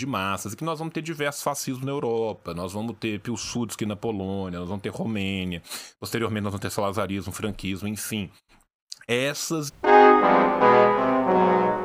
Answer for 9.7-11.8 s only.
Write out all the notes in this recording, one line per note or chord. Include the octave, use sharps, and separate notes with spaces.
C4 D#4 F#4 G#4
F3 G3 G#3 B3 C4 D4
B2 G#3 B3
C3
B1 G#2 B2 F#3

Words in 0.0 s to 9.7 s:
de massas, e que nós vamos ter diversos fascismos na Europa, nós vamos ter Pilsudski na Polônia, nós vamos ter Romênia, posteriormente nós vamos ter salazarismo, franquismo, enfim. Essas